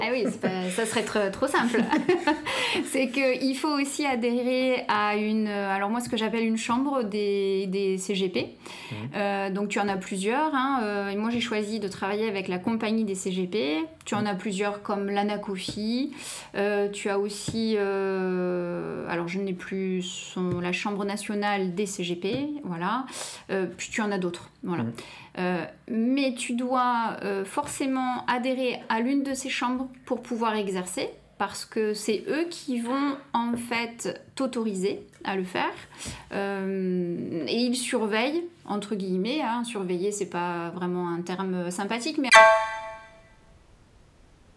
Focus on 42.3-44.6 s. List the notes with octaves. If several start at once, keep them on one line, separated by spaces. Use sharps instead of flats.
E5 A5 C#6 G6 B6 D7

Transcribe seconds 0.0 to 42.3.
oui, c'est pas- ça serait trop, trop simple. c'est qu'il faut aussi adhérer à une, alors moi ce que j'appelle une chambre des, des CGP. Mhm. Euh, donc tu en as plusieurs. hein. Euh, moi j'ai choisi de travailler avec la compagnie des CGP. Tu en as plusieurs comme l'Anacofi. Euh, tu as aussi, alors je n'ai plus son, la chambre nationale des CGP. Voilà. Puis tu en as d'autres. Voilà. Mhm. Euh, mais tu dois euh, forcément adhérer à l'une de ces chambres pour pouvoir exercer, parce que c'est eux qui vont en fait t'autoriser à le faire. Euh, et ils surveillent, entre guillemets, hein, surveiller c'est pas vraiment un terme sympathique, mais